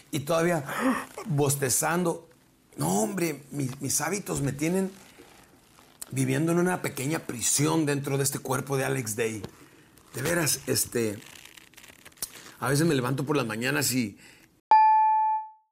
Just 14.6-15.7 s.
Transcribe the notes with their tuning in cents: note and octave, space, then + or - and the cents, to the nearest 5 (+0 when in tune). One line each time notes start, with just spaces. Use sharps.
A5 -20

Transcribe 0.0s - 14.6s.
y todavía bostezando. No, hombre, mis, mis hábitos me tienen viviendo en una pequeña prisión dentro de este cuerpo de Alex Day. De veras, este, a veces me levanto por las mañanas y,